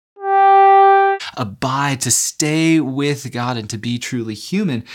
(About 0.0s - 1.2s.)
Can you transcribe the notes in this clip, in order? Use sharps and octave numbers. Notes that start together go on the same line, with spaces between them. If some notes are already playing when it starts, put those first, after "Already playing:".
G4